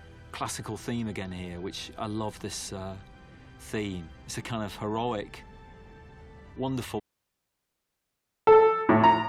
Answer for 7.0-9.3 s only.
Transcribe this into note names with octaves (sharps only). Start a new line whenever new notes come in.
A4
A2
A#5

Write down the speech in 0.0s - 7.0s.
classical theme again here, which I love this uh, theme. It's a kind of heroic, wonderful